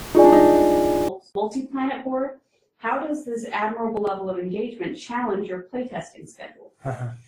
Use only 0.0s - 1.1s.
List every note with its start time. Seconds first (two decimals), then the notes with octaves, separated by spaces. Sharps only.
0.15 D#4 F4 G#4 D5 G#5
0.24 D4
0.32 D#4